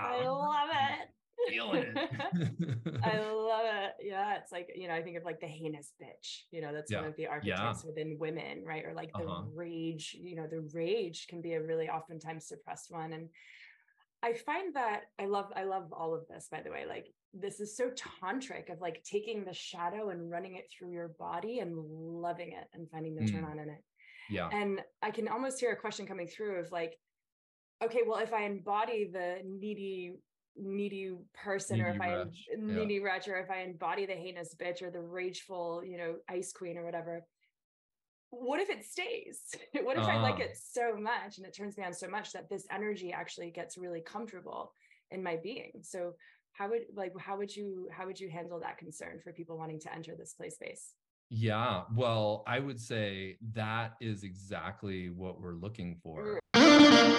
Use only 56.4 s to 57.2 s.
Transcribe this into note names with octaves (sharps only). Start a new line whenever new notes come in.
A#3
E4
D4
D4
A#3